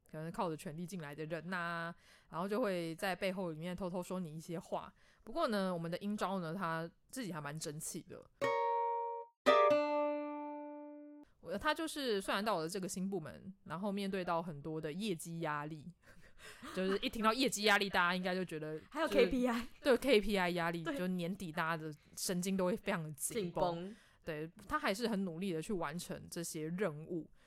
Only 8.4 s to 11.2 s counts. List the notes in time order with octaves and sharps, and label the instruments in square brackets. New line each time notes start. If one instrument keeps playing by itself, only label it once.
[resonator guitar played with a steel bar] A#4 C#5
G4 G#4 A#4 D5 E5 F5
D4